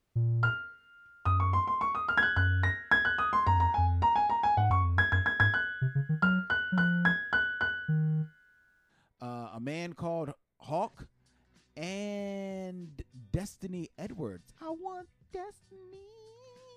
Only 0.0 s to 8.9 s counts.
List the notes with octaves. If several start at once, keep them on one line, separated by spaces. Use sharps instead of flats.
A#2
F6
F#2 D#6
C#6
C6
C6
C#6
D#6
F6
G#6
F#6
F#2 F#6
A#6
G#6
F#6
D#6
C6
F#2 A#5
F2 A#5
F2 G#5
A#5
G#5
A#5
G#5
G#2 F#5
F#2 C#6
F2
F#2 G#6
F#2 G#6
G#6
G#2 G#6
F#6
C3
C#3
D#3
F#3 F6
F#6
F#3
F3 F#6
G#6
F#6
F#6
D#3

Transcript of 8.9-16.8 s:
uh, a man called Hawk, and Destiny Edwards. I want Destiny.